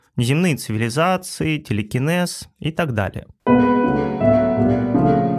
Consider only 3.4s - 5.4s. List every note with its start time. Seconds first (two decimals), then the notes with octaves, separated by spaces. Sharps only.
3.47 B2 G#3 B3 B4
3.84 C#3 F#3 A3
4.20 A2 F#3 B3 E5
4.57 A#2 G3 B3
4.94 C#3 F3 A3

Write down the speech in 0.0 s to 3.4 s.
неземные цивилизации, телекинез и так далее.